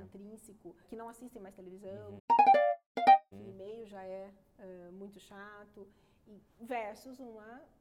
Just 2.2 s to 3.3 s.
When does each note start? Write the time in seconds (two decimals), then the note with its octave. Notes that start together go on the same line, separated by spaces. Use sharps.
2.30 A#5
2.39 G#5
2.46 G5
2.54 D5 F5
2.97 F5
3.07 D#5 G5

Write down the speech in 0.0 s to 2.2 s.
intrínseco, que não assistem mais televisão, uhum.